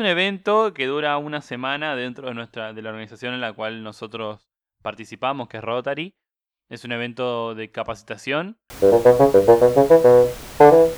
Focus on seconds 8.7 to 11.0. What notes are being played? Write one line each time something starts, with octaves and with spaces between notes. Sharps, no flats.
G2
A#2
B2
C#3
G2
A#2
B2
C#3
E3
B2
D3
E3